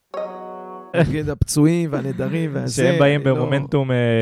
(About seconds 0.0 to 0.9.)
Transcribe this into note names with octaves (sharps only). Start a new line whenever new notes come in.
E2 F#3 C#5 D#5